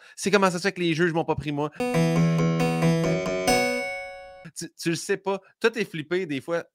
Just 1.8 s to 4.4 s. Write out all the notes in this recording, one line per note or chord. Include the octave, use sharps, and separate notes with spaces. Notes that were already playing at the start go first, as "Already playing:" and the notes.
Already playing: B3
E3
E2
E2
B3
E3
F#2
F#2
B3 C#5 F#5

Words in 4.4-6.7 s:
Tu, le sais pas. Tout est flippé des fois.